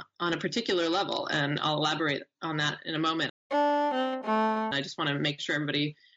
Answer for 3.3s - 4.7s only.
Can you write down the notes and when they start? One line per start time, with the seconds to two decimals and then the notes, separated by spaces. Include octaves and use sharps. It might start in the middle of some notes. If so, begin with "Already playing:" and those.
3.51 D4
3.94 C4
4.24 A3